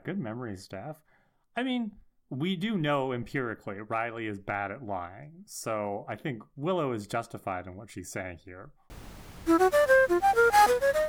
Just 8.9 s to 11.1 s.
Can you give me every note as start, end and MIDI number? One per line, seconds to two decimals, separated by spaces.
9.47 9.57 64
9.59 9.67 66
9.72 9.84 74
9.88 10.05 72
10.09 10.18 65
10.22 10.34 79
10.35 10.51 70
10.52 10.68 80
10.68 10.77 71
10.81 10.90 73
10.94 11.04 75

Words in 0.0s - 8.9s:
Good memory, Steph. I mean, we do know empirically Riley is bad at lying. So I think Willow is justified in what she's saying here.